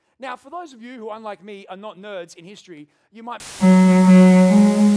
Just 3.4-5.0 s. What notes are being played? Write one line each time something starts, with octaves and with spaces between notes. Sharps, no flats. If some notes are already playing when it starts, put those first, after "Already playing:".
F#3
F#3
G#3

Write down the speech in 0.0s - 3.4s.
Now, for those of you who, unlike me, are not nerds in history, you might